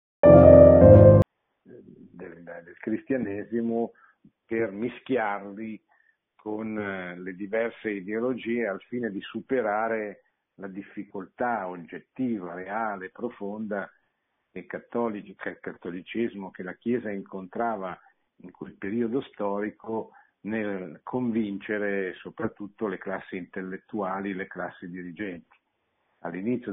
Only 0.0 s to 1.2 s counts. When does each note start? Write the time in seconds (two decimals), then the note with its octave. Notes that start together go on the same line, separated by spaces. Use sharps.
0.23 F2 C3 D#3 D5
0.33 F5
0.43 D#5
0.53 D5
0.81 G#1 G#2 F3 C5
0.95 C5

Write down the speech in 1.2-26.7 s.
del, del, cristianesimo per mischiarli con eh, le diverse ideologie al fine di superare la difficoltà oggettiva, reale, profonda che il cattolicesimo, che la Chiesa incontrava in quel periodo storico nel convincere soprattutto le classi intellettuali, le classi dirigenti. All'inizio